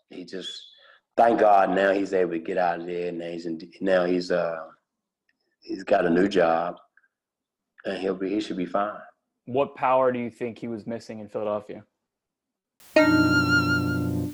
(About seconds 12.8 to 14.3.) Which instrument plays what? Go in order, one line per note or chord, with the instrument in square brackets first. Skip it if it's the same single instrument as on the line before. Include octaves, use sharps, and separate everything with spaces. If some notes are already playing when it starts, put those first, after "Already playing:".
[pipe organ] F#2 B2 F3 [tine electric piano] D4 [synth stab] D#4 [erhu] F6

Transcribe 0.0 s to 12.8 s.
He just, thank God, now he's able to get out of there. Now he's in, now he's uh he's got a new job, and he'll be he should be fine. What power do you think he was missing in Philadelphia?